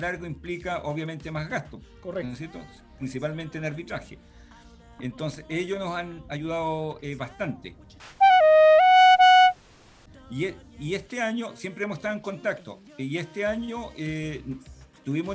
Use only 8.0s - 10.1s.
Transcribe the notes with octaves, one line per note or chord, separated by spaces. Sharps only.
G5
F#5
D#5
F#5
F#5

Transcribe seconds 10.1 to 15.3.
Y, e, y, este año siempre hemos estado en contacto. Y este año eh, tuvimos